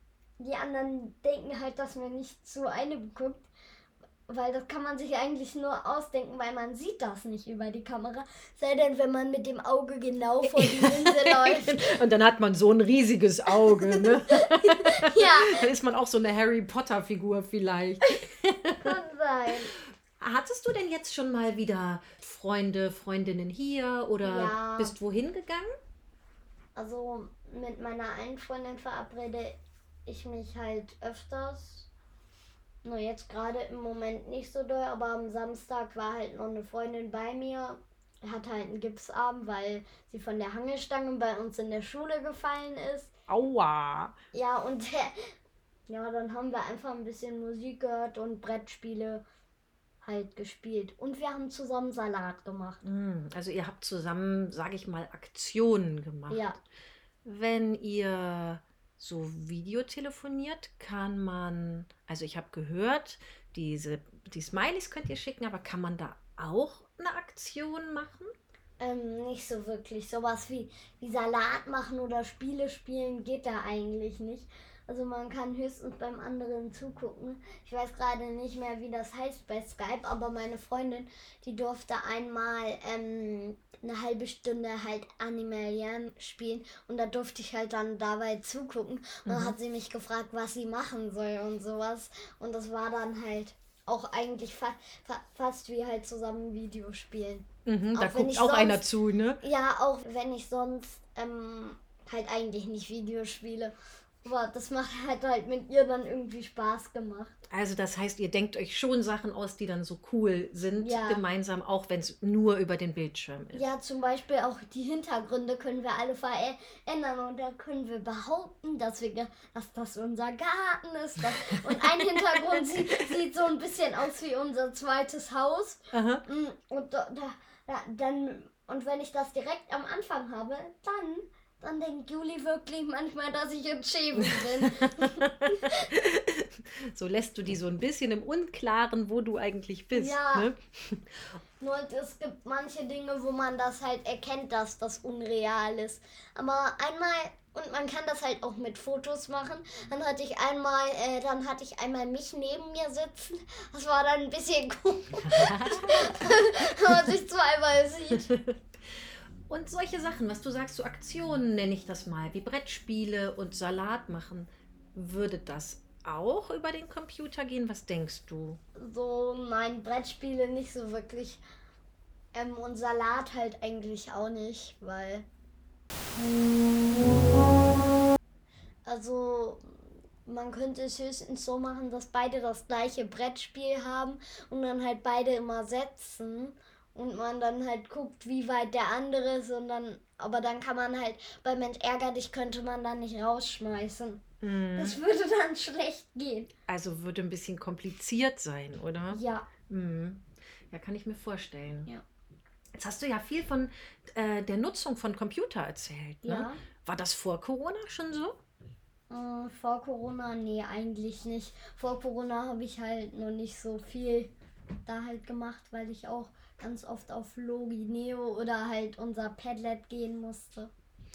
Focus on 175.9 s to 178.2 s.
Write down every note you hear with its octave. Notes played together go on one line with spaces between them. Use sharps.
A#3
F2 C#3 B3
C#4
C#4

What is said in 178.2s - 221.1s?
Also, man könnte es höchstens so machen, dass beide das gleiche Brettspiel haben und dann halt beide immer setzen und man dann halt guckt, wie weit der andere ist und dann, aber dann kann man halt, bei Mensch ärger dich könnte man dann nicht rausschmeißen. Mhm. Das würde dann schlecht gehen. Also würde ein bisschen kompliziert sein, oder? Ja. Mhm. Ja, kann ich mir vorstellen. Ja. Jetzt hast du ja viel von äh, der Nutzung von Computer erzählt. Ne? Ja. War das vor Corona schon so? Äh, vor Corona, nee, eigentlich nicht. Vor Corona habe ich halt noch nicht so viel da halt gemacht, weil ich auch ganz oft auf Logi Neo oder halt unser Padlet gehen musste.